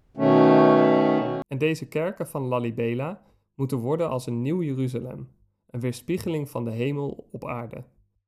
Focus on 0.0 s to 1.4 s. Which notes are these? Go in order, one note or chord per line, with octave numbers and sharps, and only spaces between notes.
B2 D#3 A3 C#4